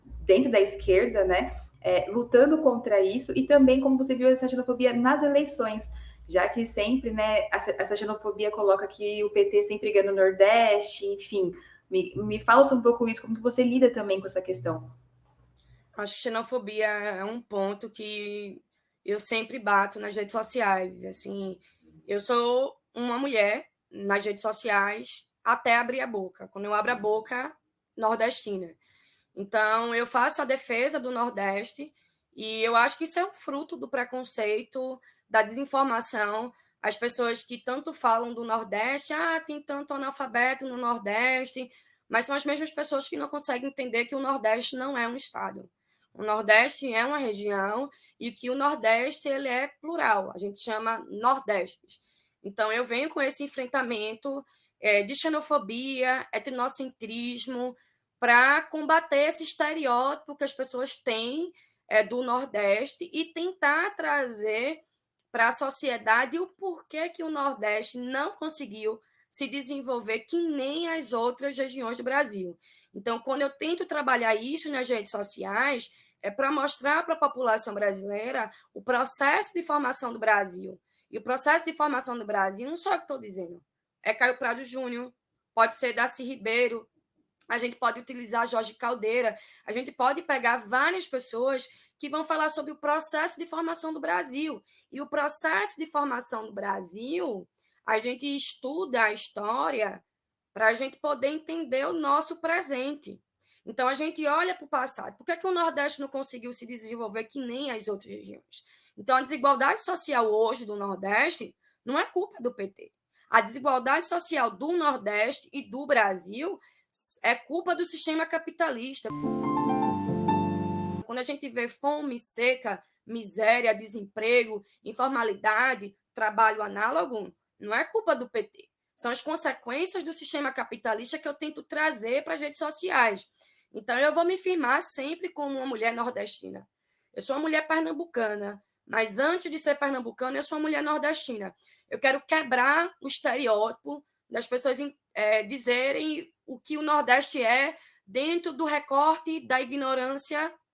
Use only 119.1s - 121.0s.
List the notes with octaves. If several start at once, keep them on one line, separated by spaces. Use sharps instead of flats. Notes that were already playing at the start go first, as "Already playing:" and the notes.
Already playing: D3 C6
A3 C4 F4
D3 C6
A5
A3 C4 F4 G5
G2 A5
D3 F3 A3
G2 A5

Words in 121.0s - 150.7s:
Quando a gente vê fome, seca, miséria, desemprego, informalidade, trabalho análogo, não é culpa do PT. São as consequências do sistema capitalista que eu tento trazer para as redes sociais. Então, eu vou me firmar sempre como uma mulher nordestina. Eu sou uma mulher pernambucana, mas antes de ser pernambucana, eu sou uma mulher nordestina. Eu quero quebrar o estereótipo das pessoas é, dizerem o que o Nordeste é dentro do recorte da ignorância